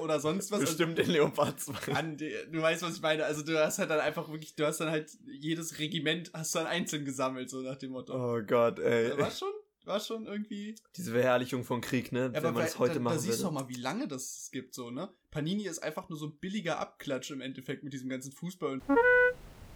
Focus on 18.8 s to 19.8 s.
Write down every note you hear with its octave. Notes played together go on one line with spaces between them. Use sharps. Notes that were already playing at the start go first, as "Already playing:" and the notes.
C#4
A#4
B4